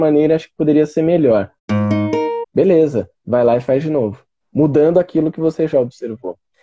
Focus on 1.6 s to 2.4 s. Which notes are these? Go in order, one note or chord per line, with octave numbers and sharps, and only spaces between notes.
G#2
D#4
A#4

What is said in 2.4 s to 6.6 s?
Beleza, vai lá e faz de novo. Mudando aquilo que você já observou